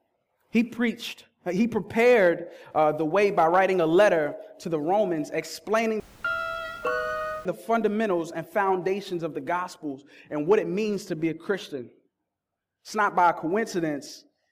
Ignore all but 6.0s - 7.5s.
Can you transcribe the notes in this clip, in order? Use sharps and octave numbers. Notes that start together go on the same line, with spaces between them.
E5 F6
B4 D#5 C#6 F#6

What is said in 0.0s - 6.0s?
he preached, he prepared uh, the way by writing a letter to the Romans explaining